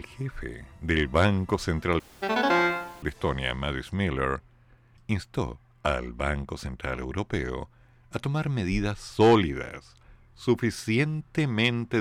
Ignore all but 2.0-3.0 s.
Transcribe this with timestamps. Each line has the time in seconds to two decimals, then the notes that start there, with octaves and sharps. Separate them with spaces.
2.22 G3
2.29 A3
2.36 B3
2.43 C#4
2.50 F3